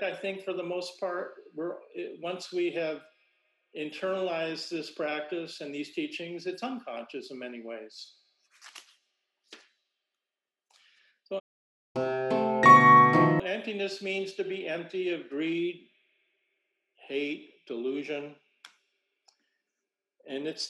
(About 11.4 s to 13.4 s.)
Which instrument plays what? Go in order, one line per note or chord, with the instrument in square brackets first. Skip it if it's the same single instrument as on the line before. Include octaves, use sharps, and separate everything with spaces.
[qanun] C3
A3 C4
[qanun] B2 D3 A5 [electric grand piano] C#6 A#6
[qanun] D#3 F3 E5